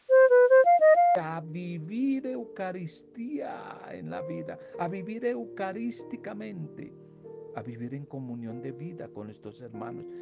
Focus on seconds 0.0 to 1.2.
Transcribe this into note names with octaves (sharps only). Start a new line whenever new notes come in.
C5
B4
C5
F5
D#5
F5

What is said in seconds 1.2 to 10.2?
a vivir Eucaristía en la vida, a vivir eucarísticamente, a vivir en comunión de vida con nuestros hermanos,